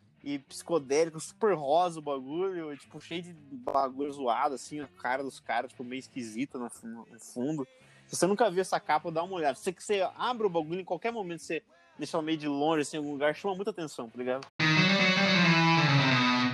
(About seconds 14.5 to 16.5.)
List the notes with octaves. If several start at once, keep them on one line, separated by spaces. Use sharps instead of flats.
D#3
F#3
G3
F#3
G3
F#3
F3
E3
D3
C#3
C3
B2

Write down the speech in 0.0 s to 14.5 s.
e psicodélico, super rosa o bagulho, tipo, cheio de bagulho zoado, assim, a cara dos caras, tipo, meio esquisita no, no fundo. Se você nunca viu essa capa, dá uma olhada. Se você abre o bagulho em qualquer momento, você deixa ela meio de longe, assim, em algum lugar, chama muita atenção, tá ligado?